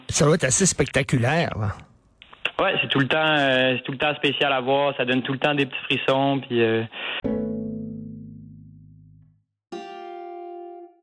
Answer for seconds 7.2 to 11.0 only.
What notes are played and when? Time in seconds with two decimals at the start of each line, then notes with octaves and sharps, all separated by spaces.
7.24 G#1 A3 B3 C#4
9.72 F4 G4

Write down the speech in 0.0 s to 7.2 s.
Ça va être assez spectaculaire. Là. Ouais, c'est tout le temps, euh, c'est tout le temps spécial à voir. Ça donne tout le temps des petits frissons, puis euh,